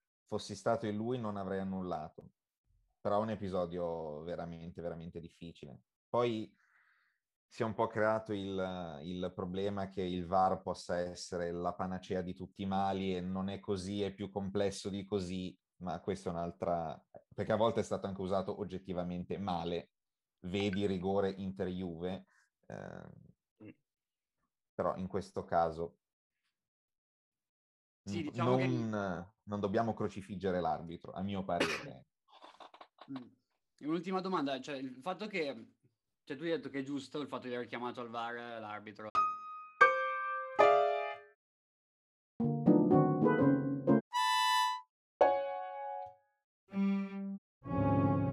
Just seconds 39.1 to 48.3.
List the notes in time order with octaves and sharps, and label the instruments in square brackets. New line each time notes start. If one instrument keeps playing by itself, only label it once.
[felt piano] D#6
C5 D6 G6 C#7
G#4 D5 E5 F5
[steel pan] D3 A#3
F3 F#3 A3 B3 D4 D#4
D3 D#3 C4 D4 F#4
A#3 D#4 G#4 A4 B4
C#3 C4 C#4 B4 C5
C#3 A3 C#4 F4 A#4 C5
[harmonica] A5 B5
[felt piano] C#5 F#5 G#5
[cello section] G3
[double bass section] D2 G#2 C3 F3 C#4